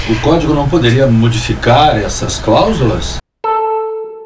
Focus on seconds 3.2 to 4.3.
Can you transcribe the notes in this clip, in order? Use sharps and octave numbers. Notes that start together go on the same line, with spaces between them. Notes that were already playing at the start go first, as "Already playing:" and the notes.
A4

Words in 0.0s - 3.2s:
O código não poderia modificar essas cláusulas?